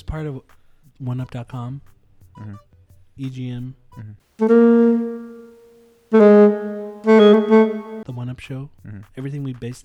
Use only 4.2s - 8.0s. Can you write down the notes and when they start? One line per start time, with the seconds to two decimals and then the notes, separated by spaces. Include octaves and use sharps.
4.41 A3
4.49 A#3
6.13 A3
6.20 G#3
7.06 A3
7.19 G#3
7.34 A3
7.50 A3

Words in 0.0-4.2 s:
part of OneUp.com, Mhm, EGM, mhm,